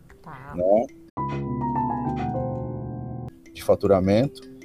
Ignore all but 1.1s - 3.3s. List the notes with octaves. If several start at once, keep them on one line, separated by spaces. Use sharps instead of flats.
C#2 B5
C#2
B2
B2 A#5
B2 A5
B2 G#5
D2 G5
E1 F#5
E1 C5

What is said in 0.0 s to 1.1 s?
tá. né,